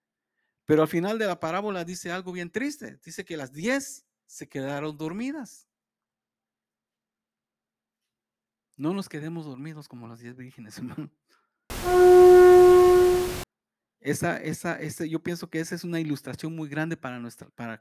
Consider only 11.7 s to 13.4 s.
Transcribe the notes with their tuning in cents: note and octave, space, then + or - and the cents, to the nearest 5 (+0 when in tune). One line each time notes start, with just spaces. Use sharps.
F#4 -40